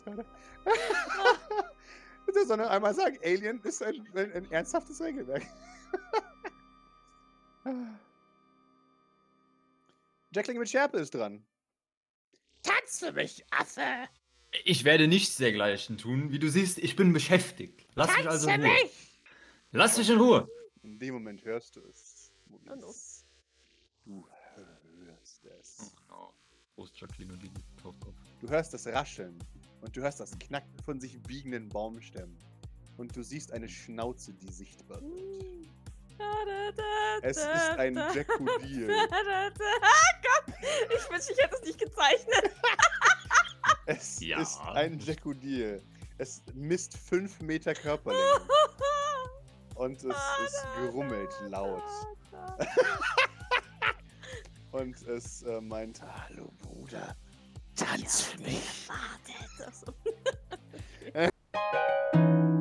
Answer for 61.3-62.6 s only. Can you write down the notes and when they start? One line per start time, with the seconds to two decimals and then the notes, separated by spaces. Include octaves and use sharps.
61.54 D#5 G#5 C6
61.73 B4 C#5 D#5 F#5 G5
61.88 F#5
62.13 E3 C#4 D#4